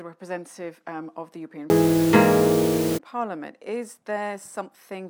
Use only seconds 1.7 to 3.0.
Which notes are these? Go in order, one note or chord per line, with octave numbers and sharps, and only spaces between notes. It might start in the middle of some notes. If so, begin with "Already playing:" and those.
Already playing: G#2 E3 G#4
G#2 E3 A#3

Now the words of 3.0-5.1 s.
Parliament, is there something